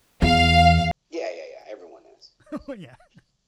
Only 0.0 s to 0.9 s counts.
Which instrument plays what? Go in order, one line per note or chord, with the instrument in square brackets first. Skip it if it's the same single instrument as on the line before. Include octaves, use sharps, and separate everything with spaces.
[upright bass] E2 [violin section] F5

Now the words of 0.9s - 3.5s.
Yeah, yeah, yeah. Everyone is. oh, yeah.